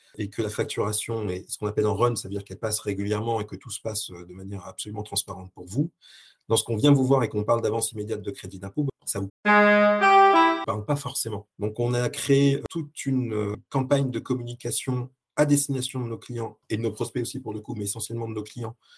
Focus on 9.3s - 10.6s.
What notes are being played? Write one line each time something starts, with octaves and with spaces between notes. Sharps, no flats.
G#3
G4
E4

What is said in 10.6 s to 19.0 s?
parle pas forcément. Donc, on a créé toute une euh, campagne de communication à destination de nos clients et de nos prospects aussi pour le coup, mais essentiellement de nos clients